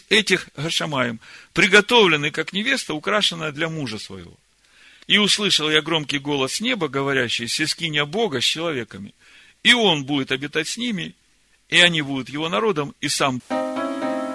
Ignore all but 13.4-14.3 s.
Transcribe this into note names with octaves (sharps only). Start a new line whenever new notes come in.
C4 D#4
C#4 E4
C4 D#4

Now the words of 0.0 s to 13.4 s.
этих Гашамаем, приготовленный как невеста, украшенная для мужа своего. И услышал я громкий голос неба, говорящий, сескиня Бога с человеками. И он будет обитать с ними, и они будут его народом, и сам